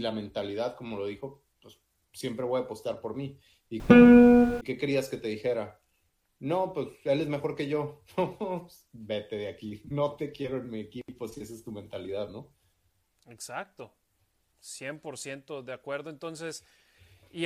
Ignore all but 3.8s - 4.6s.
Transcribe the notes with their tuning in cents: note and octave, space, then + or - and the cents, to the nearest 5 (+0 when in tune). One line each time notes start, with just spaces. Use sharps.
B3 -35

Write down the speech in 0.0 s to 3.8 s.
la mentalidad, como lo dijo, pues siempre voy a apostar por mí. ¿Y